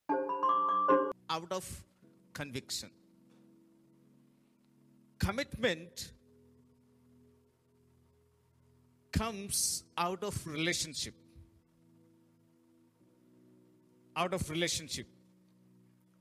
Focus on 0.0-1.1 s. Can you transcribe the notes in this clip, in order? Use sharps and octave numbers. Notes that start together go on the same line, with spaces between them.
D4 G4 C5 A5
B5
C6
D6
D6
D4 G4 C5 C6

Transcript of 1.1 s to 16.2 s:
out of conviction. Commitment comes out of relationship. Out of relationship.